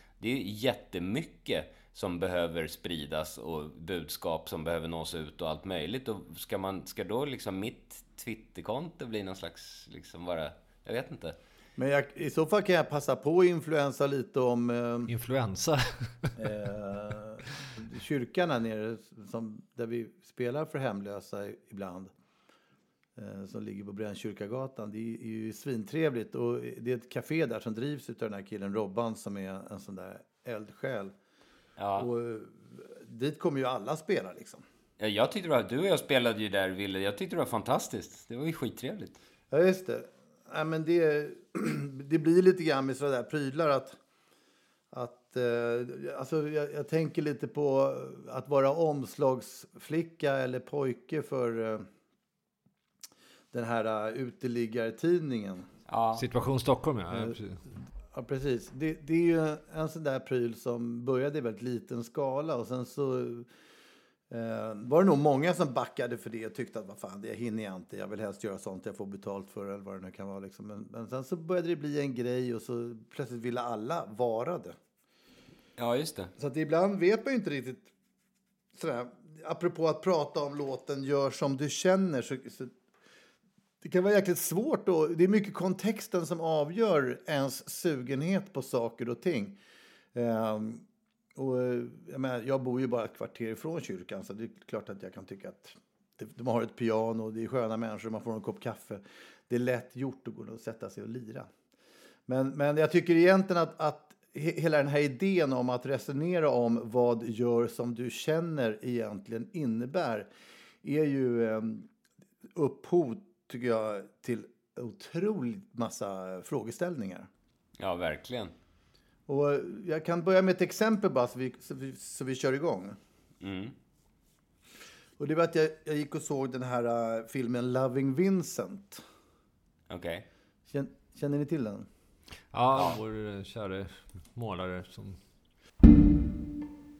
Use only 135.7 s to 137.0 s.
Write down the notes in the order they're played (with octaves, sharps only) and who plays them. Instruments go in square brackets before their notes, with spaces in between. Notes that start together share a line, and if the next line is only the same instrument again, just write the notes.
[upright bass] D4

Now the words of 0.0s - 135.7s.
det är jättemycket som behöver spridas och budskap som behöver nås ut och allt möjligt. Och ska, man, ska då liksom mitt Twitterkonto bli någon slags, liksom bara, jag vet inte. Men jag, i så fall kan jag passa på att influensa lite om eh, Influensa. eh, kyrkan här nere, som, där vi spelar för hemlösa ibland. Eh, som ligger på Brännkyrkagatan. Det är, ju svintrevligt. Och det är ett café där som drivs av den här killen Robban som är en sån där eldsjäl. Ja. Och eh, dit kommer ju alla spela liksom. Ja, Jag tyckte det var, du och jag spelade ju där, Ville. Jag tyckte det var fantastiskt. Det var ju skittrevligt. Ja, just det. Ja, men det, det blir lite grann med sådana där prylar att... att eh, alltså jag, jag tänker lite på att vara omslagsflicka eller pojke för eh, den här uh, uteliggartidningen. Ja. Situation Stockholm, ja. ja precis. Ja, precis. Det, det är ju en sån där pryl som började i väldigt liten skala och sen så eh, var det nog många som backade för det och tyckte att vad fan, det hinner jag inte. Jag vill helst göra sånt jag får betalt för eller vad det nu kan vara. Liksom. Men, men sen så började det bli en grej och så plötsligt ville alla vara det. ja, just det. Så att ibland vet man ju inte riktigt sådär, apropå att prata om låten Gör som du känner så, så det kan vara jäkligt svårt och det är mycket kontexten som avgör ens sugenhet på saker och ting. Ehm, och eh, jag, menar, jag bor ju bara ett kvarter ifrån kyrkan så det är klart att jag kan tycka att de har ett piano, det är sköna människor, man får en kopp kaffe. Det är lätt gjort att gå och sätta sig och lira. Men, men jag tycker egentligen att, att hela den här idén om att resonera om vad gör som du känner egentligen innebär är ju eh, upphov, tycker jag, till otroligt massa frågeställningar. Ja, verkligen. Och jag kan börja med ett exempel bara så vi, så vi, så vi kör igång. Mm. Och det var att jag, jag gick och såg den här eh, filmen Loving Vincent. Okej. Känner, känner ni till den? Ja, vår käre målare som...